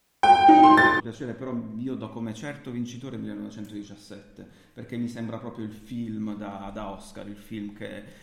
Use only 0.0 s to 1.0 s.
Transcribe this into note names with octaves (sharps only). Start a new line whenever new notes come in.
G5
D#4
C6
A6